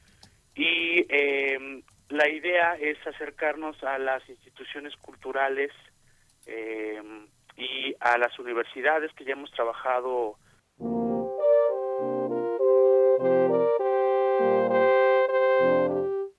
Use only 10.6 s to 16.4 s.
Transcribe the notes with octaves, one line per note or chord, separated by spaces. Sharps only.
D2 C3 F3 A#3
G4 C5
A#4 D5
G4 C5
C3 A#3 D4
F4 A#4
G4 C5
C3 F3 C4 G4 C5
A#4 D5
G4 C5
A#2 G3 A#3
G4 C5
G4 C5
F2 C3 F3 D4
G4